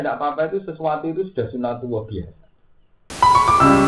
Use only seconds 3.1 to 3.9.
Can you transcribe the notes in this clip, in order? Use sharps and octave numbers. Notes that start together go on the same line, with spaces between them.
B5
C#6
D6
C#2 C#3 G3 E6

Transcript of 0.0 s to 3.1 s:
tidak apa-apa itu sesuatu itu sudah sunatullah biasa.